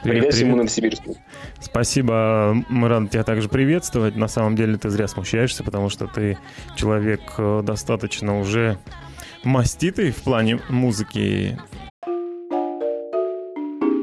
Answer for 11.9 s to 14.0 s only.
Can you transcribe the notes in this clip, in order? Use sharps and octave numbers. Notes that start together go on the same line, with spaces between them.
F4 F5
D4 F4 C#5 D#5 F#5 G#5
A#4 D5
F#4 A4 E5
D4
B3 C#4 D#4 E4 G4 G#4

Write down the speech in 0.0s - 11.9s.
привет, привет. всему Новосибирску. Спасибо, мы рады тебя также приветствовать. На самом деле ты зря смущаешься, потому что ты человек э, достаточно уже маститый в плане музыки.